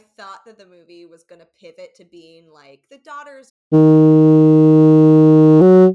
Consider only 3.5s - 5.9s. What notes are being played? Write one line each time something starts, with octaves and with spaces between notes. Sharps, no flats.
D#3
F#3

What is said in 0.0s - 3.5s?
thought that the movie was going to pivot to being like the daughter's